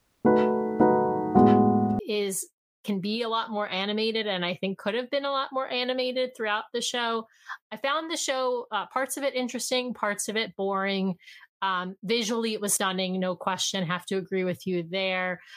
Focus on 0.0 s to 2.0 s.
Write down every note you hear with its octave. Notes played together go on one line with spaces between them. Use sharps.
A3 D#4 F#4 B4
A3 D#4 F#4 B4
A2 G#3 B3 F#4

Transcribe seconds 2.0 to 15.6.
is can be a lot more animated and I think could have been a lot more animated throughout the show. I found the show uh, parts of it interesting, parts of it boring. Um, visually, it was stunning, no question. Have to agree with you there.